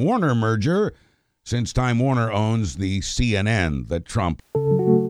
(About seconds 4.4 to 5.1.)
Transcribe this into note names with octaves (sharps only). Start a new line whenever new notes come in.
C#3 A4
F#3
F#4
A3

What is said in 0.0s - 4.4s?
Warner merger since Time Warner owns the CNN that Trump